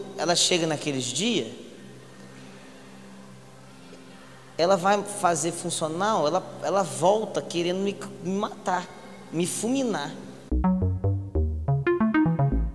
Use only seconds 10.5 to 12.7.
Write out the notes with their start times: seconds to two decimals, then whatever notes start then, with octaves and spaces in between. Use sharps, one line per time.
10.52 B1
10.64 F#3
10.82 F#2
11.04 G2
11.35 D#2
11.68 C#3
11.87 F4
12.00 A3
12.14 D#4
12.26 E3
12.39 C#3
12.52 A1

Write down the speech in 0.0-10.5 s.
ela chega naqueles dias, ela vai fazer funcional, ela, ela volta querendo me, me matar, me fulminar,